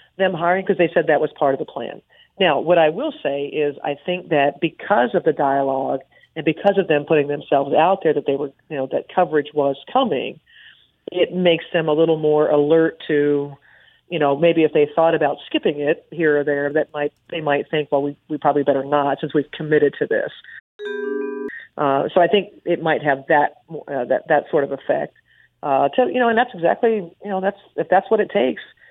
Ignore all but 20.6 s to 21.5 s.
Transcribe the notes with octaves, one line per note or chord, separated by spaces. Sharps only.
G#4
B3 G4
D4
B3